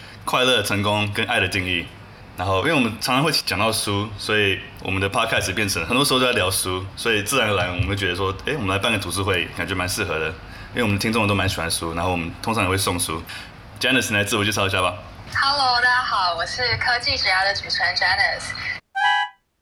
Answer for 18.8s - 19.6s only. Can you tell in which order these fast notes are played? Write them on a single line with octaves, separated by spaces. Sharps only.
G5 G#5 B5